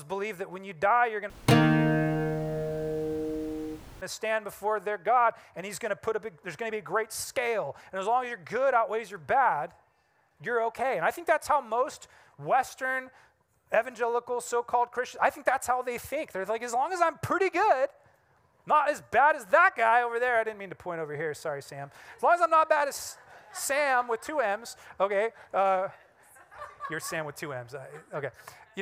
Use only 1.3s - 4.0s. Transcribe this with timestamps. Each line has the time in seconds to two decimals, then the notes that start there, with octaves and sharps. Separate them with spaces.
1.48 D#3 A#3